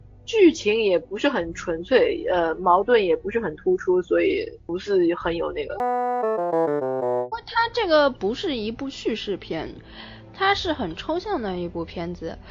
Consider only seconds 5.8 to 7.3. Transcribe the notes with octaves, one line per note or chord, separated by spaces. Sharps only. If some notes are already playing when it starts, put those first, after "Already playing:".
Already playing: B3
A3
F3
E3
D3
C3
B2